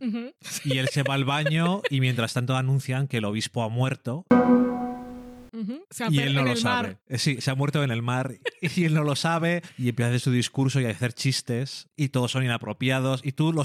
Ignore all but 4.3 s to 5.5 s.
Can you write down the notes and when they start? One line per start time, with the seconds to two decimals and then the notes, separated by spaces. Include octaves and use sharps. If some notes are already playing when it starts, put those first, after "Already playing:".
4.31 B3